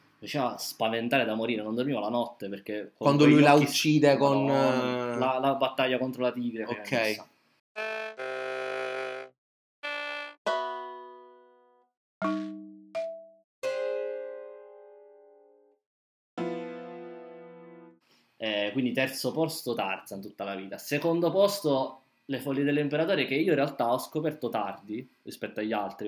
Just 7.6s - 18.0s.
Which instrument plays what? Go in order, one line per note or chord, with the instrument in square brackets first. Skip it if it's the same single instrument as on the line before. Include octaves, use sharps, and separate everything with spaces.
[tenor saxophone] A3
C3
D4
[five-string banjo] B3 F#4 E5
[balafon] G3 D#4
E5
[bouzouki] D4 G4 G#4 C5
[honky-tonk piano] F3 B3 E4 F4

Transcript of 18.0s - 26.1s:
Eh, quindi terzo posto Tarzan tutta la vita. Secondo posto Le Follie dell'Imperatore che io in realtà ho scoperto tardi rispetto agli altri.